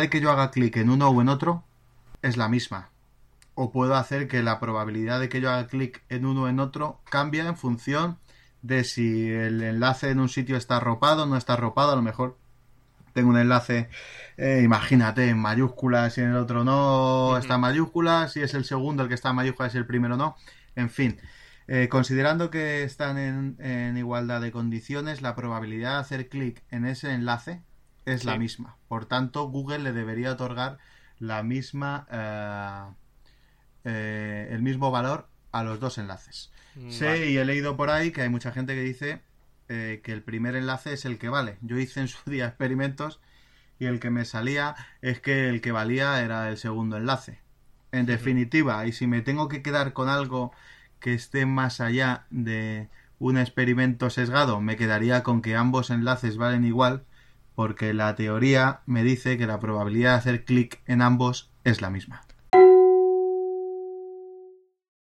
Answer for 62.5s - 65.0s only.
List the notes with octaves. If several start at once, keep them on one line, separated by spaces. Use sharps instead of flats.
F#4 F#5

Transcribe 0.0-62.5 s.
de que yo haga clic en uno o en otro es la misma. O puedo hacer que la probabilidad de que yo haga clic en uno o en otro cambie en función de si el enlace en un sitio está arropado o no está arropado. A lo mejor tengo un enlace, eh, imagínate, en mayúsculas y en el otro no está en mayúsculas, si es el segundo el que está en mayúsculas y el primero no. En fin, eh, considerando que están en, igualdad de condiciones, la probabilidad de hacer clic en ese enlace es la misma. Por tanto, Google le debería otorgar la misma eh, eh, el mismo valor a los dos enlaces. Mm, sé y he leído por ahí que hay mucha gente que dice que el primer enlace es el que vale. Yo hice en su día experimentos y el que me salía es que el que valía era el segundo enlace. En definitiva, y si me tengo que quedar con algo que esté más allá de un experimento sesgado, me quedaría con que ambos enlaces valen igual, porque la teoría me dice que la probabilidad de hacer clic en ambos es la misma.